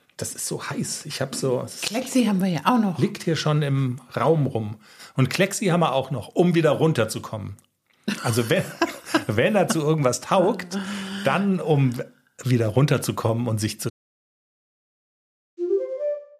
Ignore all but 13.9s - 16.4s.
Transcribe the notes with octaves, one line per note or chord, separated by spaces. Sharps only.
F4
G4
C5
C5
D5